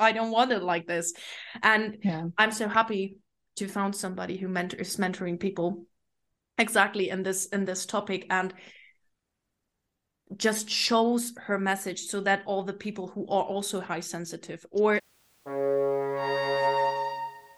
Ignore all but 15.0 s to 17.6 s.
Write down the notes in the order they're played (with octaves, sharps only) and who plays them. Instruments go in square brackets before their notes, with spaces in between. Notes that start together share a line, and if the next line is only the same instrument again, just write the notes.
[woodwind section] C#3
[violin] A#5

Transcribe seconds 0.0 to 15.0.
I don't want it like this. And yeah. I'm so happy to found somebody who mentor is mentoring people exactly in this in this topic and just shows her message so that all the people who are also high sensitive or